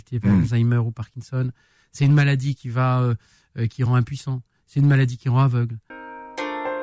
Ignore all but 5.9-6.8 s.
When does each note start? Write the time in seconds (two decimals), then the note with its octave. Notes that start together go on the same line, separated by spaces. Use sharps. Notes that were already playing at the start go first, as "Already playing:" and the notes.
Already playing: C4 D#4 A#4
6.38 A3 D4 F4 A#4 C5
6.65 C5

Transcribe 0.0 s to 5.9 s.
type Mm. Alzheimer ou Parkinson. C'est une maladie qui va, qui rend impuissant. C'est une maladie qui rend aveugle.